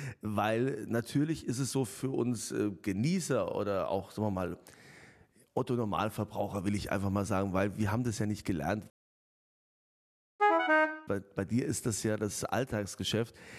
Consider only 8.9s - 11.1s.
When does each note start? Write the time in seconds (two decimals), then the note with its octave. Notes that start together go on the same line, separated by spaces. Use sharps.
10.41 G#4
10.50 E4
10.59 F#5
10.68 D#4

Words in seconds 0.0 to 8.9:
weil natürlich ist es so für uns äh, Genießer oder auch, sagen wir mal, Otto Normalverbraucher will ich einfach mal sagen, weil wir haben das ja nicht gelernt.